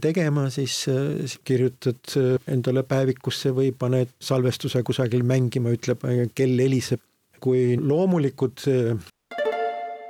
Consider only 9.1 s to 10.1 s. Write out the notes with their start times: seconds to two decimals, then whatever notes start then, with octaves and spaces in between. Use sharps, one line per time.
9.31 F5
9.38 D5
9.45 A4
9.52 F5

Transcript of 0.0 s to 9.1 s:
tegema, siis kirjutad endale päevikusse või paned salvestuse kusagil mängima, ütleb kell heliseb kui loomulikud äh,